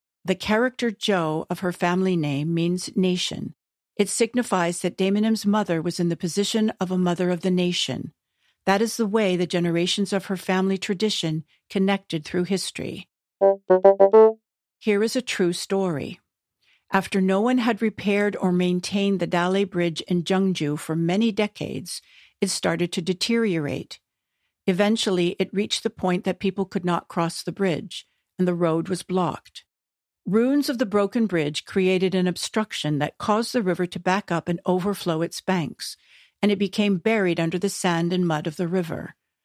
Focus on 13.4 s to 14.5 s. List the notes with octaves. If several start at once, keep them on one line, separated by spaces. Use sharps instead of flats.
G3
F#3
G3
G3
A3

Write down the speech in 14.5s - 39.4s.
Here is a true story. After no one had repaired or maintained the Dale Bridge in Jeongju for many decades, it started to deteriorate. Eventually, it reached the point that people could not cross the bridge, and the road was blocked. Ruins of the broken bridge created an obstruction that caused the river to back up and overflow its banks, and it became buried under the sand and mud of the river.